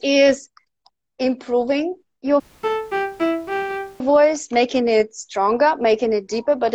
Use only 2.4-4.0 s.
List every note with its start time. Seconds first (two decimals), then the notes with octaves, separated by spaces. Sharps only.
2.64 A4
2.92 G4
3.20 E4
3.49 G4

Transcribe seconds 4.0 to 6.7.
voice, making it stronger, making it deeper, but